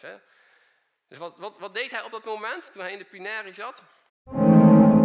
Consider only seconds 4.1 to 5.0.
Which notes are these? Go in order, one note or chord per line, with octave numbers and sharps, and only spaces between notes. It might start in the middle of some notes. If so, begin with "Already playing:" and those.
D#3 E3 G#3 A3 C4 C#4